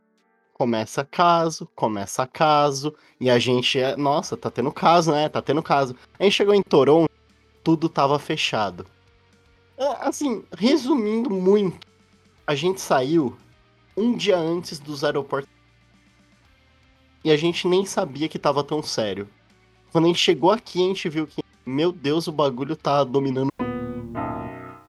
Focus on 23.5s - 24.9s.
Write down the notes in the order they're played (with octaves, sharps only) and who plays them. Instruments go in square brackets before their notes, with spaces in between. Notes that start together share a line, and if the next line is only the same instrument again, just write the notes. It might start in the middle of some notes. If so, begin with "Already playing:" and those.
[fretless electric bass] D1 A#2 [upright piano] B3
[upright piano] B1 F#2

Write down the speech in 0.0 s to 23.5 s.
começa caso, começa caso, e a gente é, nossa, tá tendo caso, né? Tá tendo caso. A gente chegou em Toronto, tudo tava fechado. É, Assim, resumindo muito, a gente saiu um dia antes dos aeroportos e a gente nem sabia que tava tão sério. Quando a gente chegou aqui, a gente viu que, meu Deus, o bagulho tá dominando